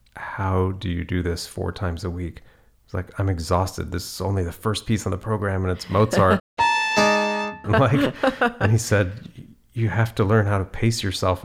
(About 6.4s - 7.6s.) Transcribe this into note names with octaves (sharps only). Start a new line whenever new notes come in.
A5 A#5
G#3 D#4 D5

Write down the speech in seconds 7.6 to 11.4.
And like, and he said, you have to learn how to pace yourself.